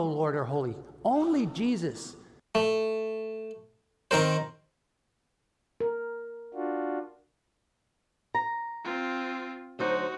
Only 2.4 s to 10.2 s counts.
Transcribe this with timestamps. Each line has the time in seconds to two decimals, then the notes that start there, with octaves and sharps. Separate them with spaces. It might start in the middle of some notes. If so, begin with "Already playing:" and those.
2.55 A3
4.11 D#3 C4 A#4 C5
5.80 A#4
6.54 D4 F4 F#4
8.35 A#5
8.84 C4 F4
9.79 D2 F#3 D#4 F#4 C5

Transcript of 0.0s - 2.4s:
O Lord, are holy. Only Jesus